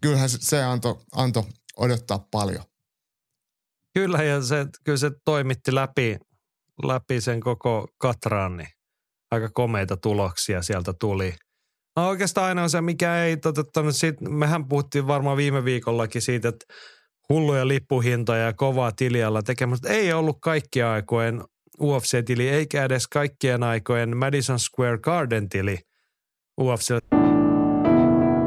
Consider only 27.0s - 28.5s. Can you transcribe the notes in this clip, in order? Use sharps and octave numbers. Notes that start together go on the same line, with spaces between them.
B1 A2 E3 D4
F#1 E2 B2 E4
E4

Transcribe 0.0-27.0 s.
Kyllähän se, antoi anto odottaa paljon. Kyllä, ja se, kyllä se toimitti läpi, läpi sen koko katran, niin aika komeita tuloksia sieltä tuli. No oikeastaan aina on se, mikä ei toteuttanut, sit, mehän puhuttiin varmaan viime viikollakin siitä, että hulluja lippuhintoja ja kovaa tilialla tekemässä. Ei ollut kaikkien aikojen UFC-tili, eikä edes kaikkien aikojen Madison Square Garden-tili UFClle.